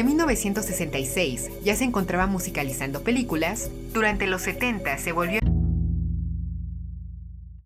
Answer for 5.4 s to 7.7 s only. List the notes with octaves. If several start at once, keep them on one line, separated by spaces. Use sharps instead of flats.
A#1 E2